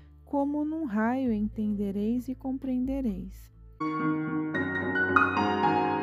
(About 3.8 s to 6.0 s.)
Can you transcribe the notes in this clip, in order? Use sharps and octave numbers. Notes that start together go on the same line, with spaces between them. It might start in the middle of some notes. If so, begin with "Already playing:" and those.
Already playing: D#3 C#6
D#3
D#3
F#2 A#6
A#6
F#2
F#6
F#2
D#6
G#2 A#5
D#3 G#5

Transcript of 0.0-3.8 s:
como num raio entendereis e compreendereis.